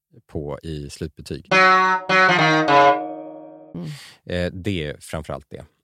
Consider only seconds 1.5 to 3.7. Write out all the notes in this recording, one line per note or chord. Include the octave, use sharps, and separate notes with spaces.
F#3
F#3
F3
D#3
C#3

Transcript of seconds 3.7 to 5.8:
Mm. Eh, det är framförallt det.